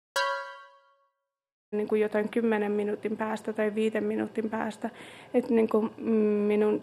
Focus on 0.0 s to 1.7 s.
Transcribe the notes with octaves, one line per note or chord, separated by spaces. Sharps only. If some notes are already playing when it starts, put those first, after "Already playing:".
C#5 B5 F6 G6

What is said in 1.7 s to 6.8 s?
niin kuin jotain kymmenen minuutin päästä tai viiden minuutin päästä, että niin kuin minun